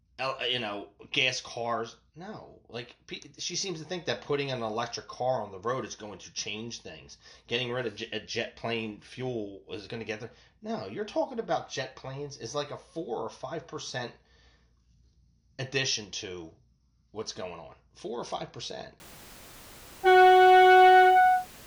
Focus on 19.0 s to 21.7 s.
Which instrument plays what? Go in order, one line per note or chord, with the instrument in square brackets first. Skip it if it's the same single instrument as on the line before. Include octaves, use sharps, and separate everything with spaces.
[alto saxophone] F#4 [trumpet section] F#5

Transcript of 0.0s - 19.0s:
you know, gas cars. No, like she seems to think that putting an electric car on the road is going to change things. Getting rid of a jet plane fuel is going to get there. No, you're talking about jet planes is like a four or five percent addition to what's going on. Four or five percent.